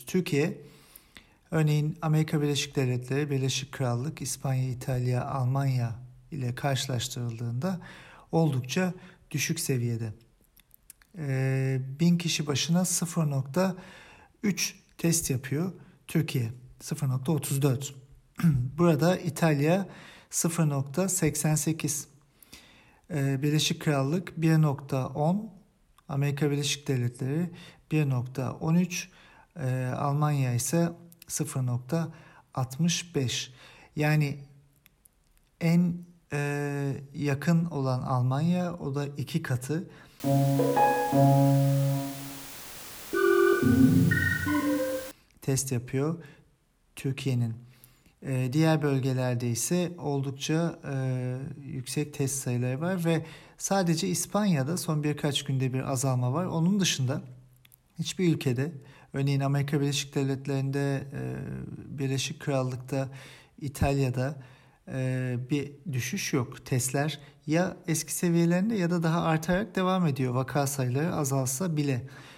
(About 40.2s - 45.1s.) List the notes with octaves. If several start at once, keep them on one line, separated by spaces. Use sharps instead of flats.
C#3
B4
G#5
C#3
F4 G4 D6 F#6
F#2 A2 C3 A#3 C4
G2 A#2 D3 F3
F#2 F#6 A#6
D4 B5 C6
C5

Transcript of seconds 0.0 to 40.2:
Türkiye Örneğin Amerika Birleşik Devletleri, Birleşik Krallık, İspanya, İtalya, Almanya ile karşılaştırıldığında oldukça düşük seviyede. Ee, bin kişi başına 0.3 test yapıyor Türkiye 0.34. Burada İtalya 0.88. Ee, Birleşik Krallık 1.10. Amerika Birleşik Devletleri 1.13. Ee, Almanya ise 0.65 yani en e, yakın olan Almanya o da iki katı